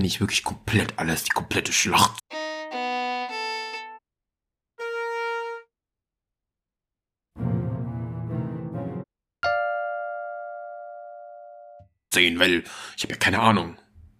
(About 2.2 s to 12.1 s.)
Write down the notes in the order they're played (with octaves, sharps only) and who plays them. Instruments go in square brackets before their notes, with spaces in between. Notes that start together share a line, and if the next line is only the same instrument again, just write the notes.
[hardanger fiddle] D#4
B3
A4
[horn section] A#4
[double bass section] A#1 E2 A2 C3 F3 A#3
E2 A#2 E3
C3 D#3 E3 A3
F#2 A#2 C#3 F3 F#3 C4
[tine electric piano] D5 F5 F6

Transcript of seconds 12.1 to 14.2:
sehen will? Ich habe ja keine Ahnung.